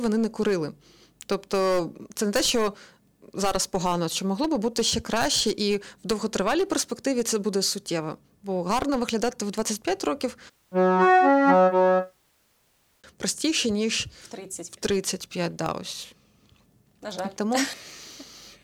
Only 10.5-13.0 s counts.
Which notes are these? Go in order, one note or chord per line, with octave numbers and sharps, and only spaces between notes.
F#3
F#4
C#4
F#3
F#3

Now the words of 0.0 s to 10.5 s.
вони не курили. Тобто, це не те, що. Зараз погано, що могло би бути ще краще, і в довготривалій перспективі це буде суттєво. Бо гарно виглядати в 25 років